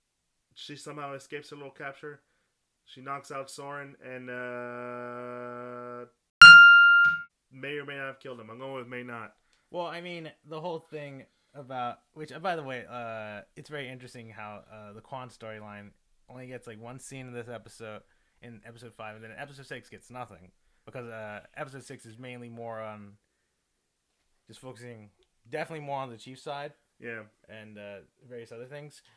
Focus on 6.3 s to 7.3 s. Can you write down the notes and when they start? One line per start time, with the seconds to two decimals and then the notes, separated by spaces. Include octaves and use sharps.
6.42 F6